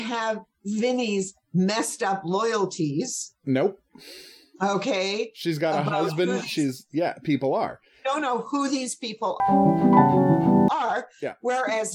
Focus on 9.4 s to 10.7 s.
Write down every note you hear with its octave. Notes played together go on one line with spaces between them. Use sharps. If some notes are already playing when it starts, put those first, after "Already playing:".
Already playing: G5 B5
G3 C#4
E3
G3 B3
B5
C#3 F#5 A5
F#3 C#4
E3
G3 B3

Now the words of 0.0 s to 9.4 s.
have Vinny's messed up loyalties. nope. Okay. She's got a husband. She's yeah, people are. Don't know who these people